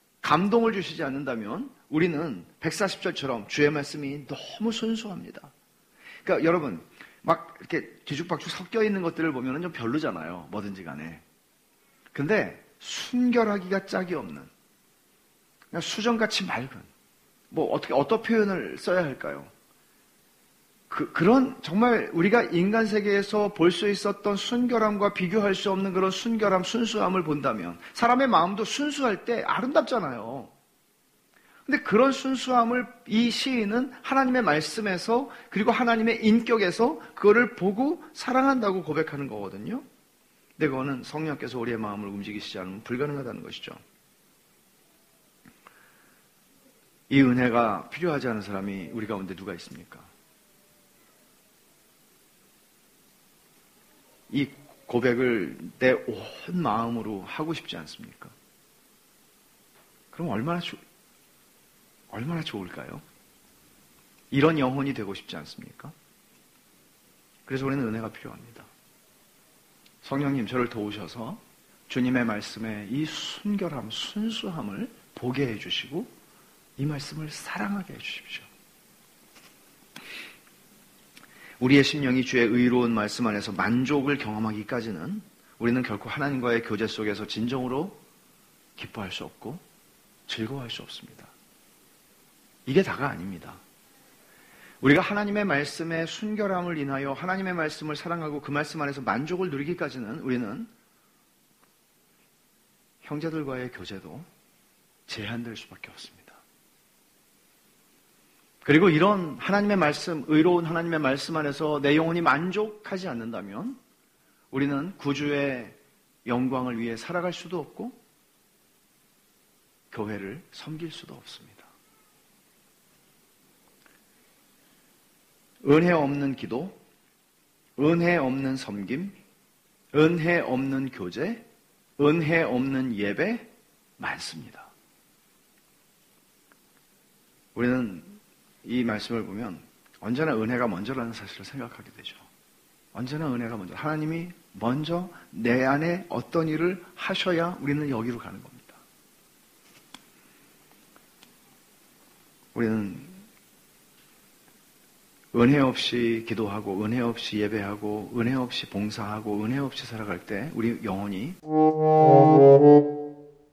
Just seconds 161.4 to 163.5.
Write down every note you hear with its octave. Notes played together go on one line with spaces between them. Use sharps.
D#3
D#3
C#3
C#3
D3